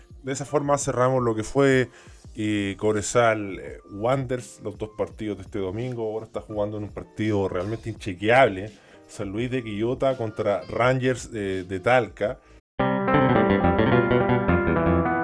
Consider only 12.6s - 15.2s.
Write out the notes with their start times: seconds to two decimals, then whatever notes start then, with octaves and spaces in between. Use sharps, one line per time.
12.79 C3 G3
13.08 C4
13.14 D3
13.21 C3
13.29 B2
13.35 A2 G3
13.50 G2
13.64 F2 G3
13.79 A2
13.86 C3
13.92 B2 F4
14.11 B2
14.20 G3
14.29 B2
14.48 F2 F4
14.67 E2
14.76 E3
14.86 F2
15.05 B3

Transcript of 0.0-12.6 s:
de esa forma cerramos lo que fue y Cobresal eh, los dos partidos de este domingo. Ahora está jugando en un partido realmente inchequeable. San Luis de Quillota contra Rangers eh, de Talca